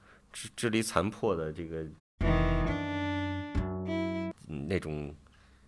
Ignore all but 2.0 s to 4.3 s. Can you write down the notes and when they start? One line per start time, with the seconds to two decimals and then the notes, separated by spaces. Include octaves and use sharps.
2.21 F1 D#3 E3
2.68 F#2 D4
3.55 F#2 F#3
3.87 E4